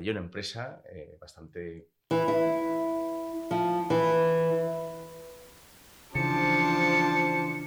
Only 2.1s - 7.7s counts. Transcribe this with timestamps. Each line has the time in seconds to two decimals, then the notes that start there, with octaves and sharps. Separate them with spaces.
2.11 E3
2.28 E4
3.51 F3
3.90 E3
6.15 C#3 E3 F3 D4 C5 A5 C#7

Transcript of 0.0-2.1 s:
hay una empresa eh, bastante